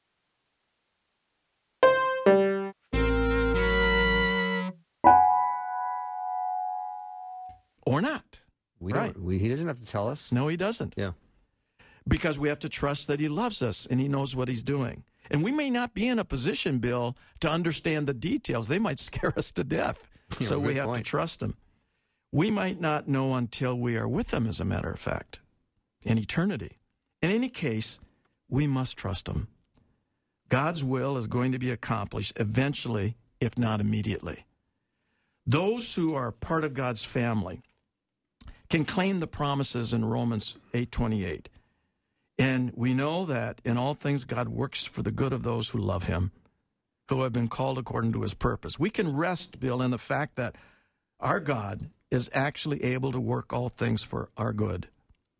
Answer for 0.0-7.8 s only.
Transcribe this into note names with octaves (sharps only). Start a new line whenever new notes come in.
C5
G3
A1 C4 A#4
F#3 B5
F#5 G#5 B5